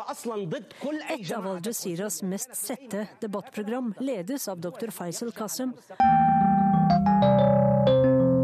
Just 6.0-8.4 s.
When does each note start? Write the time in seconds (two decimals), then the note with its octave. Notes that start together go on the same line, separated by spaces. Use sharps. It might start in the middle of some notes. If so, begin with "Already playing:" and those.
Already playing: A3 A#3 G5
6.09 E3
6.25 G3
6.41 G3
6.58 G3
6.73 E3
6.90 G3 F5
7.06 G3 G#5
7.22 C3 D5
7.39 G3 C#5
7.56 C3
7.71 C3
7.87 C4 C5
8.04 C4
8.20 F3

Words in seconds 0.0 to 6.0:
av Al Jazeeras mest sette debattprogram ledes av dr. Faisal Qasem.